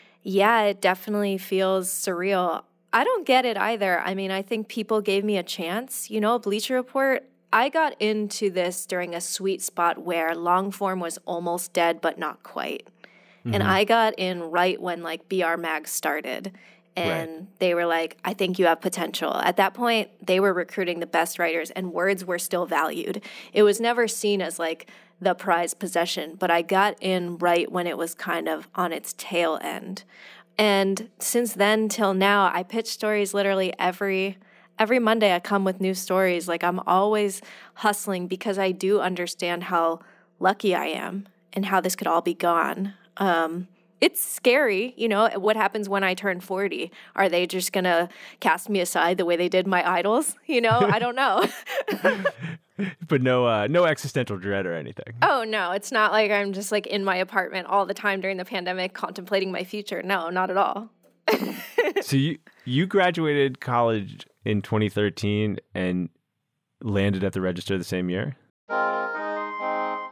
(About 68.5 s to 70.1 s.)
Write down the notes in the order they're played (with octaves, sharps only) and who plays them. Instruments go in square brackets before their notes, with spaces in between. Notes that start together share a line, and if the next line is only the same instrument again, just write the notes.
[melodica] G#3 C4 F4 A#4
A#4
G#3 D#4 D#5
C6
G#3 C4 D#4